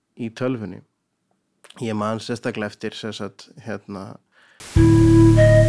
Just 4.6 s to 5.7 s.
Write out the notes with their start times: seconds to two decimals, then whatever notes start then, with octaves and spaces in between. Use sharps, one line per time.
4.76 D1 E4
5.36 D#5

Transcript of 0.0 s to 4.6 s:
í tölfunni ég man sérstaklega eftir sagt, hérna,